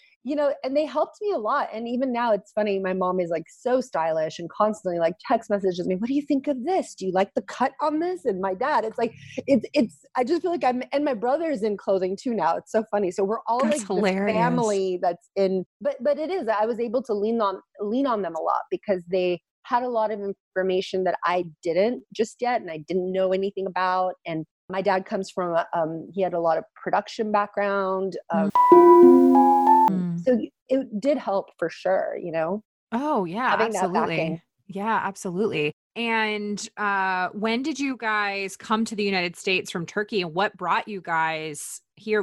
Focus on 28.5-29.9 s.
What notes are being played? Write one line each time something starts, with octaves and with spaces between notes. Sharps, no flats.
B5
F4
C4
G#5
A5